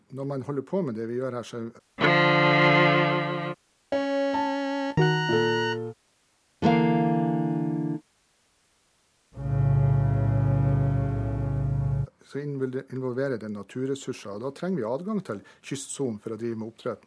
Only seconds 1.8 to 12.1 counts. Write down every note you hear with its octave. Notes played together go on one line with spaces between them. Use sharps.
D3 F3
C#4 C#5
A5
D#3 F#4 F#5 A#5 F#6
A#2 A4
D3 E3 A#3 F5
B1 A2 C#3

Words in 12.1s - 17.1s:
så involverer det naturressurser. Og da trenger vi adgang til kystsonen for å drive med oppdrett.